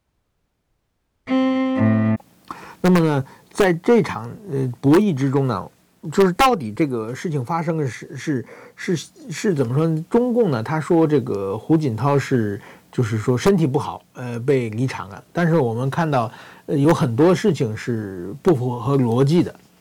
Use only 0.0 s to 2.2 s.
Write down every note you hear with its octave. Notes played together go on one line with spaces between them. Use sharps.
C4
A2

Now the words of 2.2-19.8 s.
那么呢，在这场呃博弈之中呢，就是到底这个事情发生的是是是是，怎么说呢？中共呢，他说这个胡锦涛是就是说身体不好，呃，被离场了。但是我们看到，呃，有很多事情是不符合逻辑的，